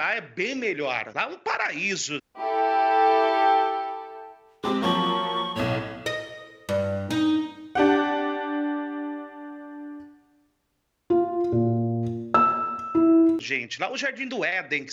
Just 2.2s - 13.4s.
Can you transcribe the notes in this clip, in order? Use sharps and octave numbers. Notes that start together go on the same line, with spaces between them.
E4 G4 A4
G#3 C4 G4 D6
F3 F#3 A#3 C#6
B1 A2 C#5
D#5
G2
D#4
D4 G4 F#5
F4
A#2
E6
E4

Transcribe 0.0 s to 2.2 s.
lá é bem melhor. Lá é um paraíso,